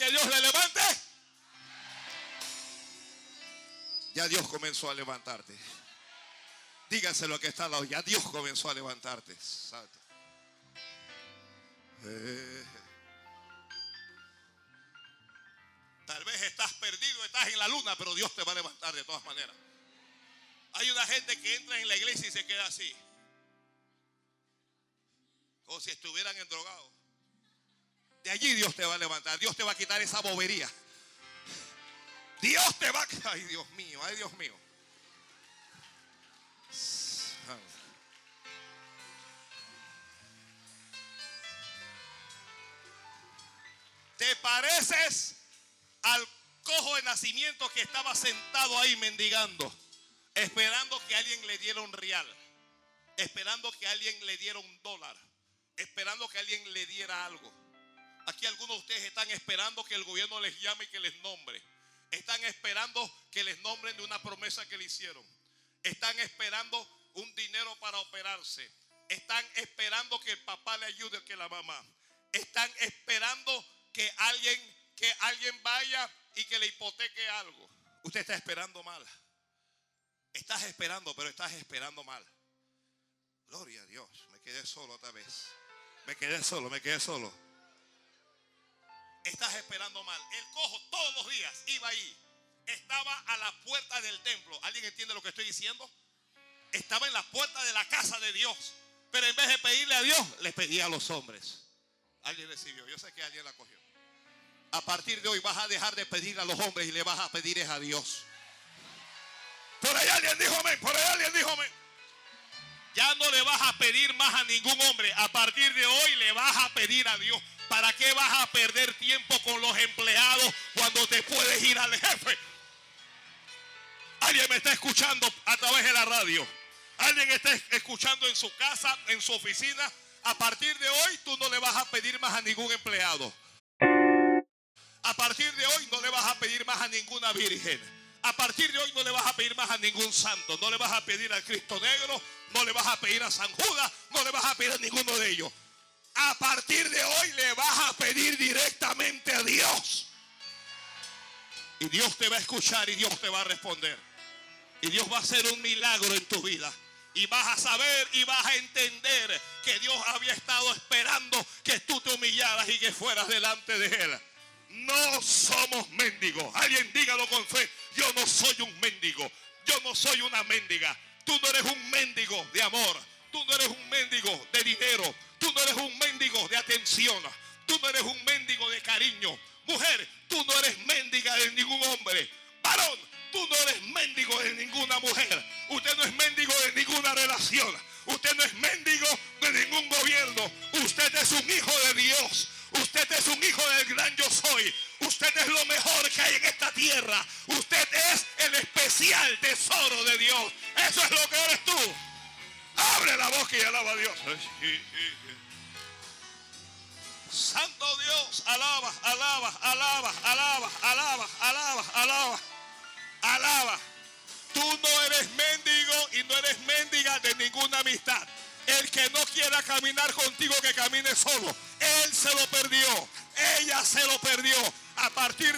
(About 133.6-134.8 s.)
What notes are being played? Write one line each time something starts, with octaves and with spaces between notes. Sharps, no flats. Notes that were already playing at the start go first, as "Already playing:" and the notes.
D4 F4 F#4 C5 D5